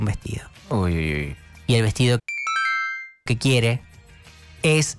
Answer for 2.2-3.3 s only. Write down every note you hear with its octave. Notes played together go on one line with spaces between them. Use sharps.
D7
C#7
E6
G6
C7